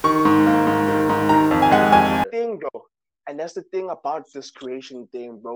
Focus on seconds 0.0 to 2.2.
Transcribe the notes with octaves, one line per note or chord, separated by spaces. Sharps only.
D#3 C#6
G#2
A#3
G#2
D#3
G#2
D#3 A#5
F2
G#5
G#3 F#5
F2 G#5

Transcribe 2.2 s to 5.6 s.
the thing, bro. And that's the thing about this creation thing, bro.